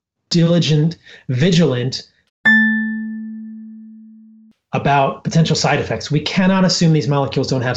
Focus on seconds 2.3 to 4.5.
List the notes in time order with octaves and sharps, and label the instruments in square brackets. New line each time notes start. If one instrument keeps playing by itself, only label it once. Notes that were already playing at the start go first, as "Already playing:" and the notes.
[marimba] A3 [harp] A6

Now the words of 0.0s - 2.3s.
diligent, vigilant